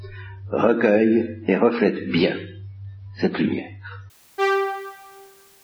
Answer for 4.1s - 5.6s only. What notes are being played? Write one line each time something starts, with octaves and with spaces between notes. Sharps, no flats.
G4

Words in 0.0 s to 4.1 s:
recueillent et reflètent bien cette lumière.